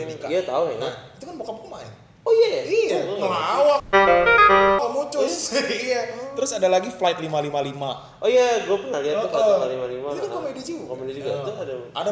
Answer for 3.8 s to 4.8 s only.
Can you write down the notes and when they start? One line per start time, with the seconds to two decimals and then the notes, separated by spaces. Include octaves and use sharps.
3.93 G3
4.07 F3
4.26 A#4
4.38 G#4
4.49 G3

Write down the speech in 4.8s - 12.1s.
kamu cus. Iya. Terus ada lagi Flight 555. Oh iya, gue pernah lihat tuh lima lima. Itu kan komedi juga. Komedi juga. Itu ada Ada